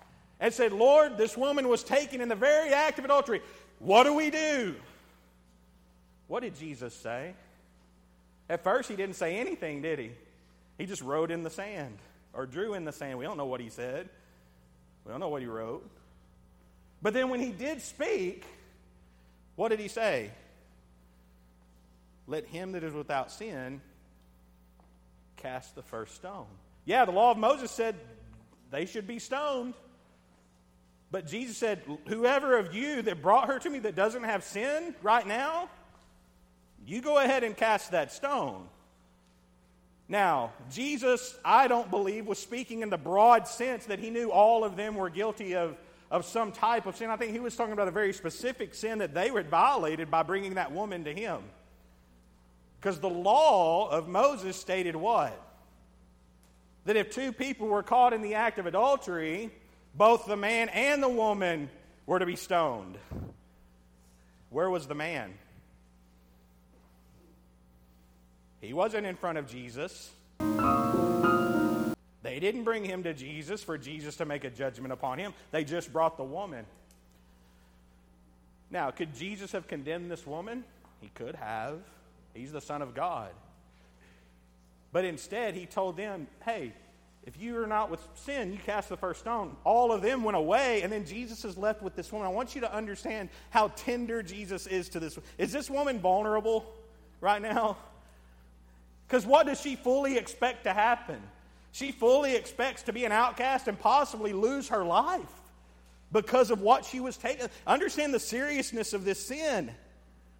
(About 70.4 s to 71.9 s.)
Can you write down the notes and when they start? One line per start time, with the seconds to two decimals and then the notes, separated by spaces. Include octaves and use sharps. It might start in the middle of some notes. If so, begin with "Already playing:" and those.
Already playing: A2 D#4 C6
70.59 E6
70.64 A#3 C#6 D#6
70.93 F3
71.23 F3 D#6 F6
71.54 D#4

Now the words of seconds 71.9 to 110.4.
They didn't bring him to Jesus for Jesus to make a judgment upon him. They just brought the woman. Now, could Jesus have condemned this woman? He could have. He's the Son of God. But instead, he told them, hey, if you are not with sin, you cast the first stone. All of them went away, and then Jesus is left with this woman. I want you to understand how tender Jesus is to this. Is this woman vulnerable right now? Because what does she fully expect to happen? She fully expects to be an outcast and possibly lose her life because of what she was taking. Understand the seriousness of this sin.